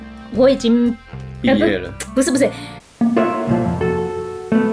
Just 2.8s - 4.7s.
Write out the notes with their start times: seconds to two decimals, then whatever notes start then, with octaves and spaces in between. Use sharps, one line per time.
3.01 A#3
3.17 F4 A#4 C#5 E5 F#5
3.47 C2 A#2 F3
3.66 F2
3.81 F#4 A4
4.52 A3 B3